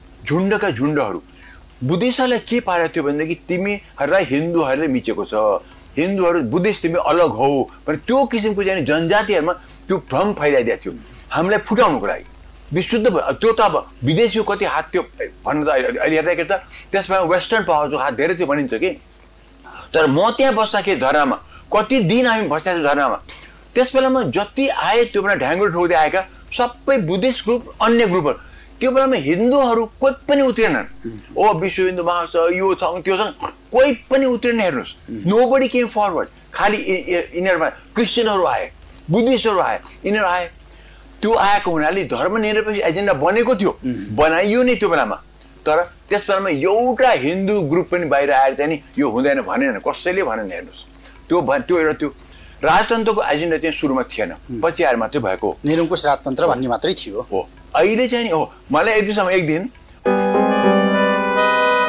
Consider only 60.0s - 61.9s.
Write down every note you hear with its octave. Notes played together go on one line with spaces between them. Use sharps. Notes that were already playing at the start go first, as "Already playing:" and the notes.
G3 B3 G#5
G#3 C4
D5
G3 B3
B4
D#5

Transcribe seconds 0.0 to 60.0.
झुन्डका झुन्डहरू। बुद्धिस्टहरूलाई के पारेको थियो भनेदेखि तिमीहरूलाई हिन्दूहरूले मिचेको छ। हिन्दूहरू बुद्धिस्ट तिमी अलग हौ। भने त्यो किसिमको चाहिँ जनजातिहरूमा त्यो भ्रम फैलाइदिएको थियो। हामीलाई फुटाउनुको लागि। विशुद्ध। त्यो त अब विदेशीको कति हात थियो भन्नु त अहिले हेर्दाखेरि त त्यसमा वेस्टर्न पावरको हात धेरै थियो भनिन्छ कि। तर म त्यहाँ बस्दाखेरि धर्नामा कति दिन हामी बसेका छौँ धर्नामा त्यस बेलामा जति आए त्यो बेला ढ्याङ्गो ठोक्दै आएका सबै बुद्धिस्ट ग्रुप अन्य ग्रुपहरू त्यो बेलामा हिन्दूहरू कोही पनि उत्रेनन् ओ विश्व हिन्दू महासभा यो छ त्यो छ कोही पनि उत्रेन हेर्नुहोस्। नो बडी केम फरवर्ड खालि यिनीहरूमा क्रिस्चियनहरू आए बुद्धिस्टहरू आए यिनीहरू आए। त्यो आएको हुनाले धर्मनिरपेक्ष एजेन्डा बनेको थियो। बनाइयो नै त्यो बेलामा। तर त्यस बेलामा एउटा हिन्दू ग्रुप पनि बाहिर आएर चाहिँ नि यो हुँदैन भनेन। कसैले भनेन हेर्नुहोस्। त्यो भन् त्यो एउटा त्यो राजतन्त्रको एजेन्डा चाहिँ सुरुमा थिएन। पछि आएर मात्रै भएको। हो। निरङ्कुश राजतन्त्र भन्ने मात्रै थियो। हो। अहिले चाहिँ नि हो मलाई एक दिनसम्म एक दिन